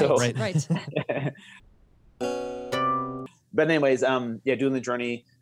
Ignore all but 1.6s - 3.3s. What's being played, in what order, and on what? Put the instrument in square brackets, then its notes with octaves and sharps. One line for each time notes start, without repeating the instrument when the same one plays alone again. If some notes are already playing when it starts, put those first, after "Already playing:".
[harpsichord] B2 C#4
[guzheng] C3 D5 B5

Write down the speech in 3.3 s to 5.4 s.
but anyways, um, yeah, doing the journey.